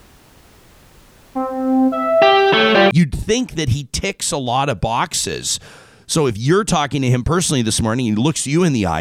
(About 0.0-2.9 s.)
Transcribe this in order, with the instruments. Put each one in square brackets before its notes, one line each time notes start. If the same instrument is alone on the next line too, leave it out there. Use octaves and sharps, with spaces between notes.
[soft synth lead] C4
E5
[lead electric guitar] G4
[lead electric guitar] A3 [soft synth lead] C#5
[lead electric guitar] G3 G4 [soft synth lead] F4